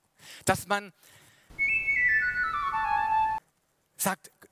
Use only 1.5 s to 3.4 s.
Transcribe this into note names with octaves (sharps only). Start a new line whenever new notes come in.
C#7
E7
C#7
B6
A6
F#6
F#6
E6
D6
C#6
A5
G#5
A5
A5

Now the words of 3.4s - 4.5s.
sagt,